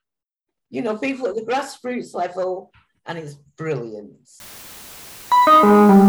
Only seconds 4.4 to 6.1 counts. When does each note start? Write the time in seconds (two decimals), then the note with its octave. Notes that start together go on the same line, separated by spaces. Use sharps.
5.32 B5
5.47 D#4
5.63 G#3
5.89 G3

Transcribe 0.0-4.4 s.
You know, people at the grassroots level, and it's brilliant.